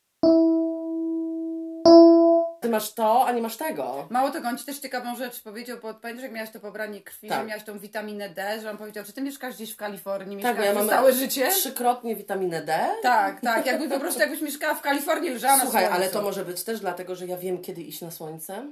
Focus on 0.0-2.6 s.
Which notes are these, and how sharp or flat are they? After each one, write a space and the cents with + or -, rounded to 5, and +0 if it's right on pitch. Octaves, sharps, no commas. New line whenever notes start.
E4 -15
E4 +25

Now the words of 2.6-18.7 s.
ty masz to, a nie masz tego. Mało tego, on ci też ciekawą rzecz powiedział, bo pamiętasz, jak miałeś to pobranie krwi, Tak. że miałeś tą witaminę D, że on powiedział, że ty mieszkasz gdzieś w Kalifornii, Tak, mieszkasz ja przez mam całe życie. trzykrotnie witaminę D. Tak, tak, jakby po prostu jakbyś mieszkała w Kalifornii, leżała na Słuchaj, ale to może być też dlatego, że ja wiem, kiedy iść na słońce.